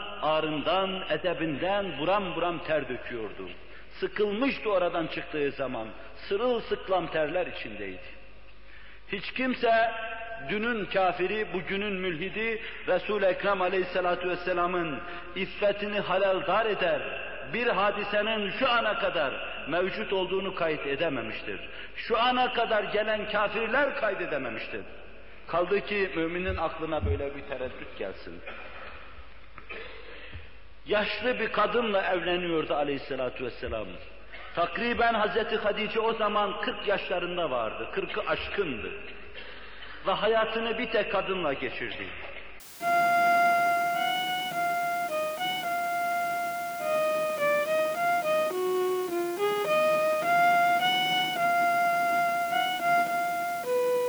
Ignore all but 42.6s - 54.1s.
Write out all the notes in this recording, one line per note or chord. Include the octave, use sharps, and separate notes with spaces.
F5
F#5
F5
D#5
F#5
F5
D#5
D5
D#5
F5
D#5
F#4
F4
G#4
D#5
F5
F#5
F5
F#5
F5
F5
B4